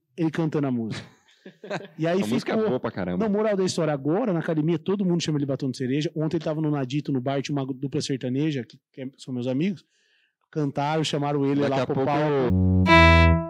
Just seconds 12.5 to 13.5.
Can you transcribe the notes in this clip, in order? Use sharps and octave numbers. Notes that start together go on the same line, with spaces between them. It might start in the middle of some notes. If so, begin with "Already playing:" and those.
Already playing: F#2
E2 E4